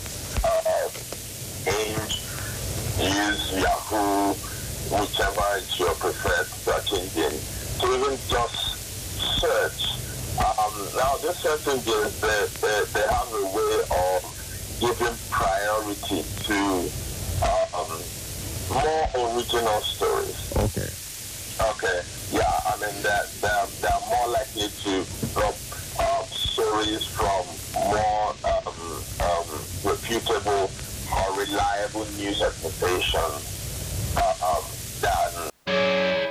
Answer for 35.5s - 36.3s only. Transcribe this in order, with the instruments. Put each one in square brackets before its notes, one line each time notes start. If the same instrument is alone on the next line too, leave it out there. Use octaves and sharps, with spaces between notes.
[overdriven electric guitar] F#2 [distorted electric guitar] E4 D5 [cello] G#4 [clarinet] C#5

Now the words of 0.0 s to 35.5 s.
uh, Bing, use Yahoo, whichever is your preferred search engine, to even just search. Um, now, this search engines, they, they, they have a way of giving priority to um, more original stories. Okay. Okay, yeah, I mean that they're, they're more likely to drop um, stories from more um, um, reputable or reliable news organizations uh, um, than